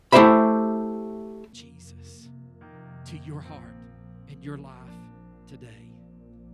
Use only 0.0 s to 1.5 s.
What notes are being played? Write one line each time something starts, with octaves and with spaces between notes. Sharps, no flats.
A3 E4 G4 C5 E5 B5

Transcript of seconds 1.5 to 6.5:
Jesus to your heart and your life today.